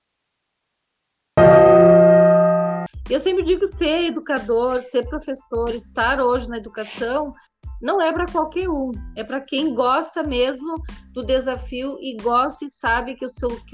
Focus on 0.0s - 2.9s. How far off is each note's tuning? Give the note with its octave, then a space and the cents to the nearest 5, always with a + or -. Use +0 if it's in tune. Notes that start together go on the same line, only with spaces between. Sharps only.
F3 +0 F#4 +45 D#5 +0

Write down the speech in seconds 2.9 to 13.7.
Eu sempre digo ser educador, ser professor, estar hoje na educação, não é para qualquer um, é para quem gosta mesmo do desafio e gosta e sabe que, o seu,